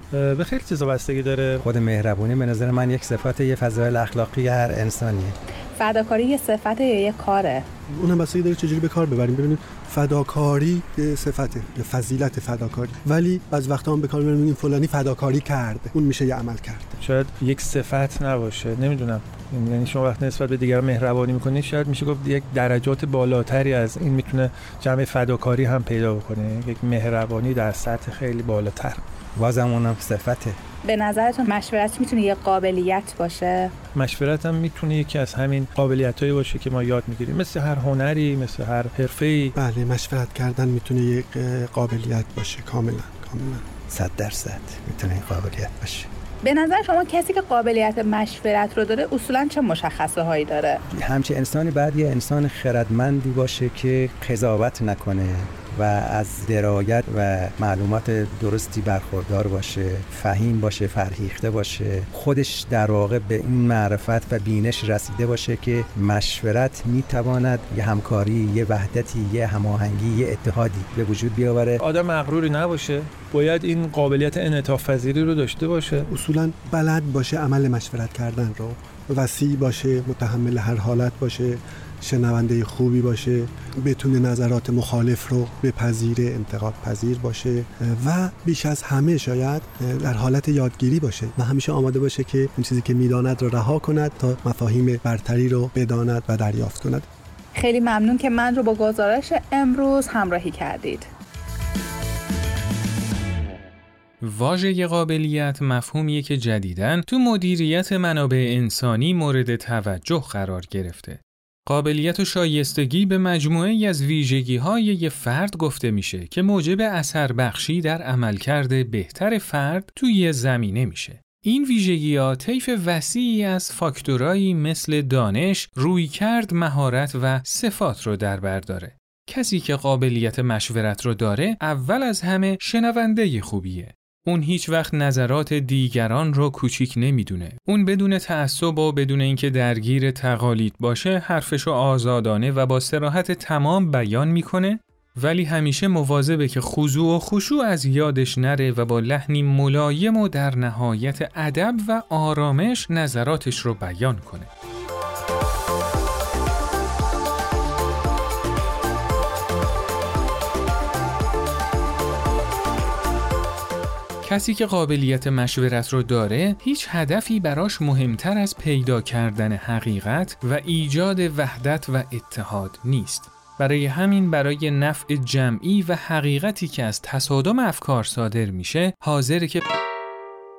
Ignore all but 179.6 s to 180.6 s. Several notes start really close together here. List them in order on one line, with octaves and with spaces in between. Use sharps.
C#5 A#4 E5 G4